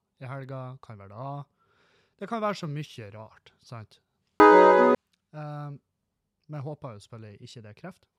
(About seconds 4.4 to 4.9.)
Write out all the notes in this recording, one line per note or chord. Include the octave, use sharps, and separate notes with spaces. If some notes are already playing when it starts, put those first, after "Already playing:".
Already playing: D#4 G#4 B4
F#3
B3